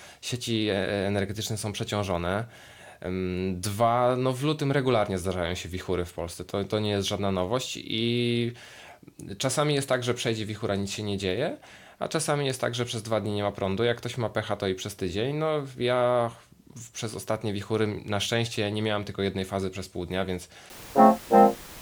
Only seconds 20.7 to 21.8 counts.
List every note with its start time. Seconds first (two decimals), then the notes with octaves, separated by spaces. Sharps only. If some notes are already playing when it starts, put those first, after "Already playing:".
20.94 C#3 F3 A3 C4
21.31 A#2 F3 G#3 C4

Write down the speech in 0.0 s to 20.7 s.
sieci e, energetyczne są przeciążone, Dwa, no w lutym regularnie zdarzają się wichury w Polsce. To, to nie jest żadna nowość i czasami jest tak, że przejdzie wichura, nic się nie dzieje, a czasami jest tak, że przez dwa dni nie ma prądu. Jak ktoś ma pecha, to i przez tydzień. No ja przez ostatnie wichury na szczęście nie miałem tylko jednej fazy przez pół dnia, więc,